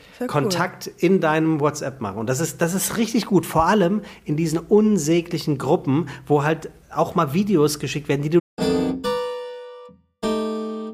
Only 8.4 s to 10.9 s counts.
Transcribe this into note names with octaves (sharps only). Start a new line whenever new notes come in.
B1 F2 D#3 D4 A4
B4 D5 A#5
A3 D#4 G4